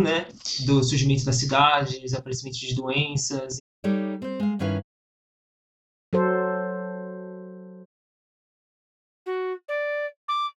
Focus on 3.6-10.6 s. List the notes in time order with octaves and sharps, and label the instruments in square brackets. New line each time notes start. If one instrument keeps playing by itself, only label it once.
[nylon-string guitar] G3 D#4 G4 A4 C#5 D5
C4 C5
G#3 F5
G2 D#3 C#4 E4 B4 F5
[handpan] F#3 A4 C5
[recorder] F#4
D5
D6